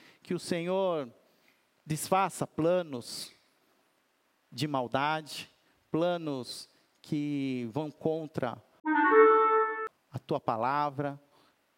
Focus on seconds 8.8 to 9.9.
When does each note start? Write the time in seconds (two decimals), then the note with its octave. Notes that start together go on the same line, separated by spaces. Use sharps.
8.86 D#4
8.94 D4
9.03 F#4
9.11 A4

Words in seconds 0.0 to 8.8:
que o Senhor desfaça planos de maldade, planos que vão contra